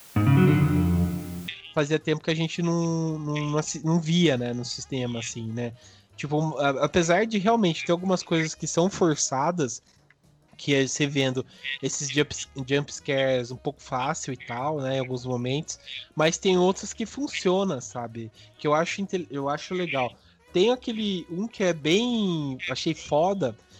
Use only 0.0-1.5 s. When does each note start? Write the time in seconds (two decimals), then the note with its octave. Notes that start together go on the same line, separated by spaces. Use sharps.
0.16 G#2
0.27 C#3
0.37 F#3
0.47 D3
0.58 F2